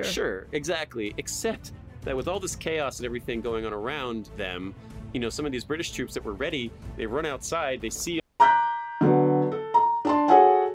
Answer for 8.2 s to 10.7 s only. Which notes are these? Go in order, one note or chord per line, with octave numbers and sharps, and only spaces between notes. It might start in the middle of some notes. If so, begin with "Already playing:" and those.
A#5 D6 F#6 G6 B6
D3 F#3 B3
A4
A#5
D4 A5 C6
F#4 G#4 A4 C#5 F#5 G#5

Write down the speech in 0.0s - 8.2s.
Sure, exactly. Except that with all this chaos and everything going on around them, you know, some of these British troops that were ready, they run outside, they see